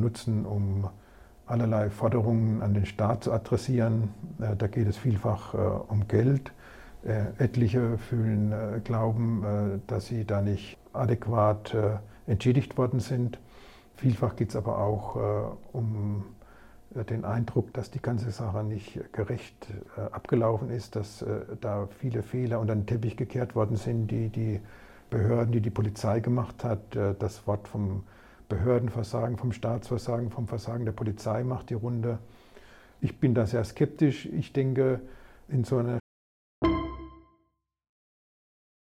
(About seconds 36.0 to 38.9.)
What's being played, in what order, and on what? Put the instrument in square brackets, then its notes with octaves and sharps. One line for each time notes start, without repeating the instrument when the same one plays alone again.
[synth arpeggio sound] G1 C2 E4 C6